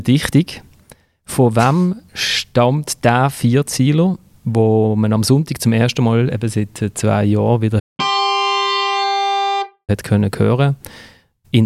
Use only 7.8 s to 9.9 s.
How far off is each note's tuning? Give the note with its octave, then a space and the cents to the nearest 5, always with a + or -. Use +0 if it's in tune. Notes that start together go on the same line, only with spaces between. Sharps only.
G4 +20 C6 +0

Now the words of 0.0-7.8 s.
Dichtung. Von wem stammt der Vierzieler, wo man am Sonntag zum ersten Mal eben seit zwei Jahren wieder